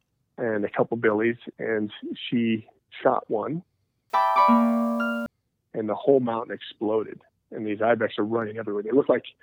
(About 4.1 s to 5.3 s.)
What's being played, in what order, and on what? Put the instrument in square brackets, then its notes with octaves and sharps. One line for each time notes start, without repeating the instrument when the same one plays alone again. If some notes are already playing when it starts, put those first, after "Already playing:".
[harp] E5 G5 A5 B5 D6
D5 B5 C#6 D6
A#3
F6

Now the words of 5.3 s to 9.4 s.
and the whole mountain exploded, and these ibex are running everywhere. They look like